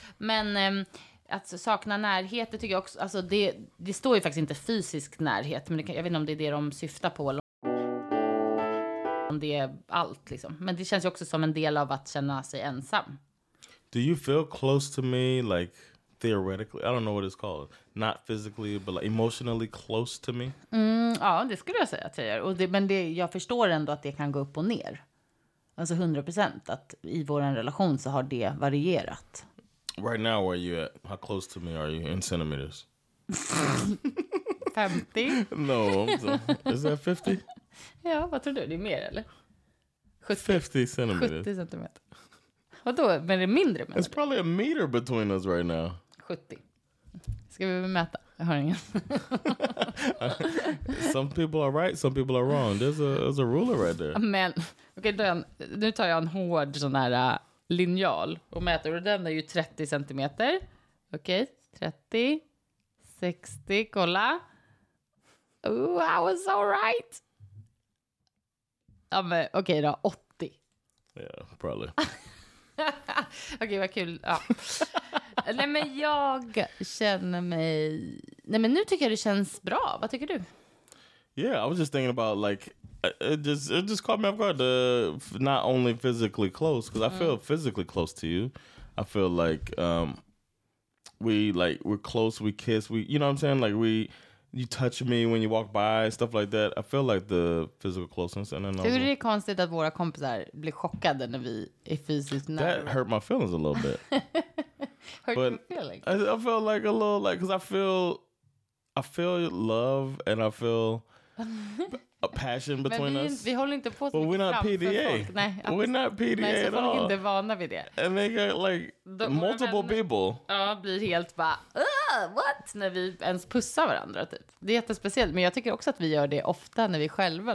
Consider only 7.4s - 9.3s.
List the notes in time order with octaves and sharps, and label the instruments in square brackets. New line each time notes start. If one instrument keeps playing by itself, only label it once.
[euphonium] B2 [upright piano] D4 G4
[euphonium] A2 [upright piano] D4 G4
[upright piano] E4 A4
G4 B4